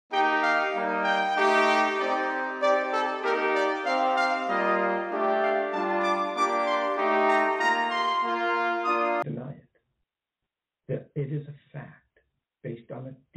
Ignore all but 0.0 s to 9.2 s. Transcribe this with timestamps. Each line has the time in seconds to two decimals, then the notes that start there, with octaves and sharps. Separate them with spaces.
0.11 A#3 D#4 G4 G5
0.43 F5
0.74 G3 A#3 D#4
1.04 G5
1.36 A3 D#4 G4
1.98 C4 D#4 G4 D5
2.61 C4 D#4 G4 D5
2.92 A4
3.23 A#3 D#4 G4 A#4
3.54 D5
3.85 C4 D#4 G4 F5
4.17 F5
4.47 G3 A#3 F4 D#5
5.10 A3 D4 G4
5.41 F5
5.73 G3 D4 F4 A5
6.03 D6
6.35 A#3 D4 G4 D6
6.66 C6
6.97 A3 D#4 G4
7.28 A#5
7.59 A#3 F4 A#5
7.91 C6
8.22 A#3 F4
8.84 A#3 D4 F4 D#6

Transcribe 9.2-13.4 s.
deny it. That it is a fact based on a